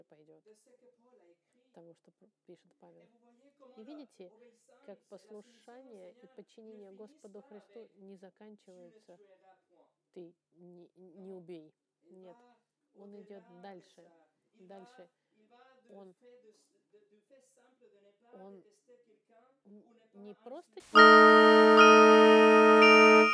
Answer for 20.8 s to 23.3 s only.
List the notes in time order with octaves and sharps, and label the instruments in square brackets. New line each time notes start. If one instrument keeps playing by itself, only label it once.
[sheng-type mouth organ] A3 D#4 [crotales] D#6 F6 A#6
[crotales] D#6 F6 D#7
D7 F7